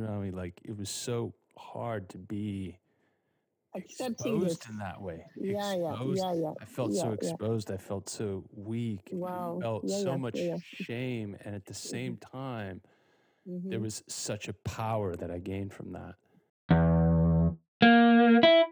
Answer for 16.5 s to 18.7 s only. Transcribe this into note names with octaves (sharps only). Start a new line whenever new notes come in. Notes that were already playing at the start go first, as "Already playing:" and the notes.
E2
A#3
E4